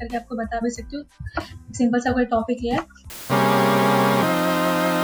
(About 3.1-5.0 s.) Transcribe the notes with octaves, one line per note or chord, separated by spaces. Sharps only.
C3 G3 A#3 C#4 G#4
F3 C4 D#4